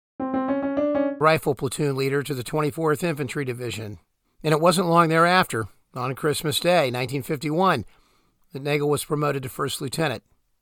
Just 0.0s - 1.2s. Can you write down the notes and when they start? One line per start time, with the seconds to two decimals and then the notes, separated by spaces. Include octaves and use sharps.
0.20 C4
0.34 C4
0.48 C#4
0.62 C#4
0.77 D4
0.95 C#4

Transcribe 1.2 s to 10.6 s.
rifle platoon leader to the 24th Infantry Division. And it wasn't long thereafter on Christmas Day, 1951, that Nagell was promoted to first lieutenant.